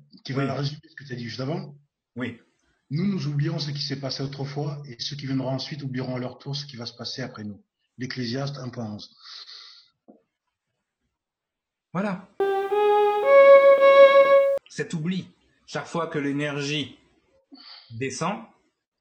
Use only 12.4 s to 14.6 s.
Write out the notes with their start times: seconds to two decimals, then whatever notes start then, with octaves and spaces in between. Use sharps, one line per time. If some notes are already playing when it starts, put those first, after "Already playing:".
Already playing: G4
12.73 G#4
13.25 C#5
13.80 C#5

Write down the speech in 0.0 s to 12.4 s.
qui va résumer ce que tu as dit juste avant. Oui. Nous, nous oublions ce qui s'est passé autrefois et ceux qui viendront ensuite oublieront à leur tour ce qui va se passer après nous. L'Ecclésiaste 1.11. Voilà,